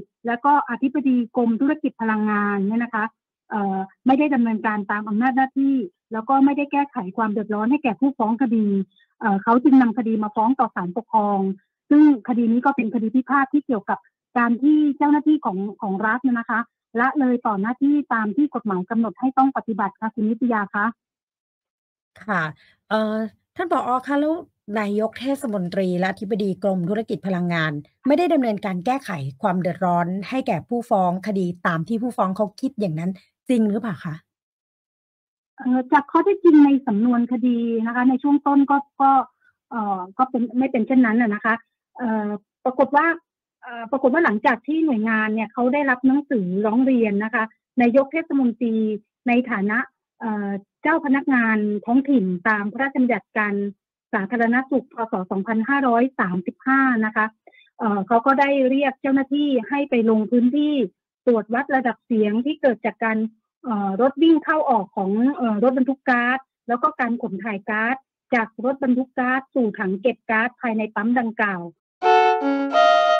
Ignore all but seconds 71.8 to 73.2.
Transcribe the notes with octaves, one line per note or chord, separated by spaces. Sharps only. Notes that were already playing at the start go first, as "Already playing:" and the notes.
F#4 A4
C#4
D#5 F5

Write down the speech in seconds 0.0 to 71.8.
และก็อธิบดีกรมธุรกิจพลังงานเนี่ยนะคะไม่ได้ดำเนินการตามอำนาจหน้าที่แล้วก็ไม่ได้แก้ไขความเดือดร้อนให้แก่ผู้ฟ้องคดีเอ่อเขาจึงนำคดีมาฟ้องต่อศาลปกครองซึ่งคดีนี้ก็เป็นคดีพิพาทที่เกี่ยวกับการที่เจ้าหน้าที่ของของรัฐเนยนะคะละเลยต่อหน้าที่ตามที่กฎหมายกำหนดให้ต้องปฏิบัติค่ะคุณนิตยาคะค่ะเอ่อท่านผอคะแล้วนายกเทศมนตรีและอธิบดีกรมธุรกิจพลังงานไม่ได้ดำเนินการแก้ไขความเดือดร้อน ให้แก่ผู้ฟ้องคดีตามที่ผู้ฟ้องเขาคิดอย่างนั้นจริงหรือเปล่าคะเอ่อจากข้อเท็จจริงในสำนวนคดีนะคะ ในช่วงต้นก็ก็เอ่อก็เป็นไม่เป็นเช่นนั้นนะนะคะเอ่อปรากฏว่าเอ่อปรากฏว่าหลังจากที่หน่วยงานเนี่ยเขาได้รับหนังสือร้องเรียนนะคะนายกเทศมนตรีในฐานะเจ้าพนักงานท้องถิ่นตามพระราชบัญญัติการสาธารณสุขพศ 2535 นะคะ เเขาก็ได้เรียกเจ้าหน้าที่ให้ไปลงพื้นที่ตรวจวัดระดับเสียงที่เกิดจากการรถวิ่งเข้าออกของอรถบรรทุกก๊าซแล้วก็การขนถ่ายก๊าซจากรถบรรทุกก๊าซสู่ถังเก็บก๊าซภายในปั๊มดังกล่าว